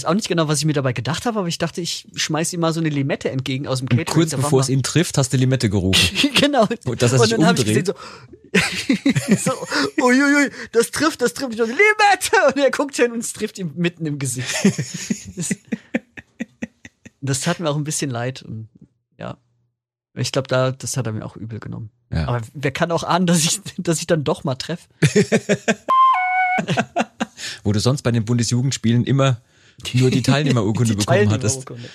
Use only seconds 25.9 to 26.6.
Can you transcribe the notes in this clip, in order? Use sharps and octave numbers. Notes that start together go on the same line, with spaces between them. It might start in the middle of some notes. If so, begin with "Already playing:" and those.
Already playing: C6
F#5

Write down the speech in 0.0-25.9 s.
auch nicht genau, was ich mir dabei gedacht habe, aber ich dachte, ich schmeiß ihm mal so eine Limette entgegen aus dem Und Catering. kurz Da war bevor es ihn trifft, hast du Limette gerufen. genau. Und er sich dann hab ich umdreht. gesehen, so, so uiuiui, das trifft, das trifft. Ich dachte, Limette! Und er guckt hin und es trifft ihm mitten im Gesicht. das, das tat mir auch ein bisschen leid. Und, ja. Ich glaube, da, das hat er mir auch übel genommen. Ja. Aber wer kann auch ahnen, dass ich, dass ich dann doch mal treffe?